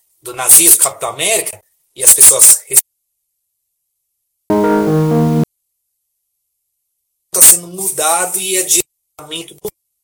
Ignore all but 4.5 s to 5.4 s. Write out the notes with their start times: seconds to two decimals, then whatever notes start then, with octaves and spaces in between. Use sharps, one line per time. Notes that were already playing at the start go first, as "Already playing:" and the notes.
Already playing: G#3 D#4
4.64 A#4
4.87 D#3
5.11 A#3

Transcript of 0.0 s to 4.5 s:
do nazismo, Capitão América, e as pessoas